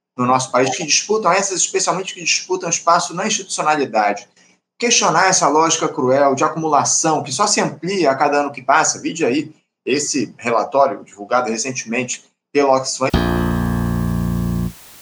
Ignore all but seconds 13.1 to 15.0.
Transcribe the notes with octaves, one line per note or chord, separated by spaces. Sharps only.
A#1 F2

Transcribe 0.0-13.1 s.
no nosso país, que disputam, essas especialmente que disputam espaço na institucionalidade, questionar essa lógica cruel de acumulação que só se amplia a cada ano que passa? Vide aí esse relatório divulgado recentemente pelo Oxfam.